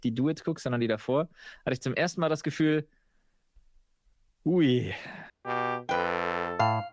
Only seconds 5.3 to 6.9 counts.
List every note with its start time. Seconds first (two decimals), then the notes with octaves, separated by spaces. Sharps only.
5.45 B2 G4
5.89 F2 A4 B4 G5
6.59 A2 F5